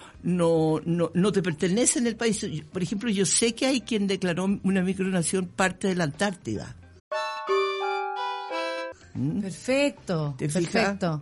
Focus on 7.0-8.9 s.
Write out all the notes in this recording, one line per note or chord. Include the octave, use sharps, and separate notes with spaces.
D#5 A5 C#6 E6 F#6
G4 D5 D6 D#6
G5 G#5 F6
B4
E4 C5 E6